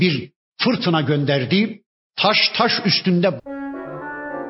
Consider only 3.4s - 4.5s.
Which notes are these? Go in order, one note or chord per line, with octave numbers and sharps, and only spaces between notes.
C#4
G3 E4 F#4
F2 D3
D4
A#3 C4 C#4 F4 G4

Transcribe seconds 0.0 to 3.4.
bir fırtına gönderdi. Taş taş üstünde